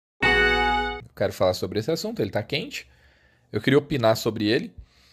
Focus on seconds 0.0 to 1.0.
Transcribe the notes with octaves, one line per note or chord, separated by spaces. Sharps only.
A#1 B3 F#4 G#4 F#5